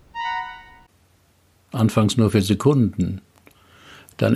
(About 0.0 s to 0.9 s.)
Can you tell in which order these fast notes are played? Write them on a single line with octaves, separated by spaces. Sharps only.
A#5 B5 F#5